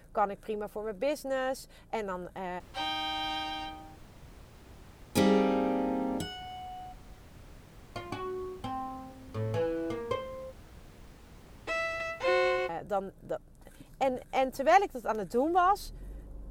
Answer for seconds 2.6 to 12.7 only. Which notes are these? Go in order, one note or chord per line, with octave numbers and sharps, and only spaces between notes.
D#4 G5
G3 A#3 C4 D4 D#4 G#4
F#5
F4
F#4
C4
A2
E3
A#3
C5
E5
F#4 C5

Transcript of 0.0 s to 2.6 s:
kan ik prima voor mijn business. En dan, uh,